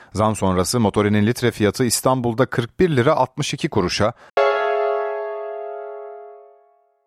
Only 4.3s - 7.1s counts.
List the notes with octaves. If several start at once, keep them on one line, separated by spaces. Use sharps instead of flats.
G#4 C#5 E5 F5 A5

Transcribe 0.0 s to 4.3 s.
Zam sonrası motorinin litre fiyatı İstanbul'da 41 lira 62 kuruşa,